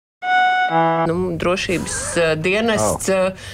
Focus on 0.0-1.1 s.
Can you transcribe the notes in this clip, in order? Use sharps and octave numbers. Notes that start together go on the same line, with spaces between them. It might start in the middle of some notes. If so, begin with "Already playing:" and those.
F#5
E3